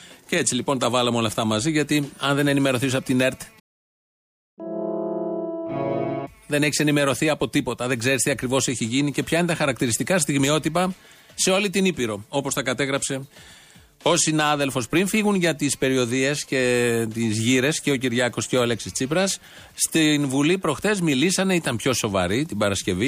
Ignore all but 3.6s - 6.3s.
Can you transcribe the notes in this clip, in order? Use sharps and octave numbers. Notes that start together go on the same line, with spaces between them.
F3 F#3 G#3 E4
A#1 C#3 C#5